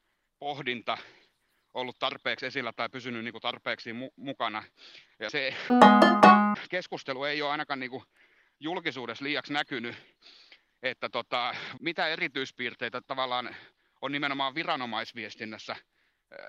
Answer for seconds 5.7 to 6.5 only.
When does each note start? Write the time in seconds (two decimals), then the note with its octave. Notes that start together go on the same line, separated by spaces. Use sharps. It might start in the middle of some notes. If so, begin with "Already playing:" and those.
Already playing: B3
5.82 G#3
6.02 F4
6.23 G#3 F#4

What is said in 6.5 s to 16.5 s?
keskustelu ei ole ainakaan niin kuin julkisuudessa liiaksi näkynyt, että tota, mitä erityispiirteitä tavallaan on nimenomaan viranomaisviestinnässä äh,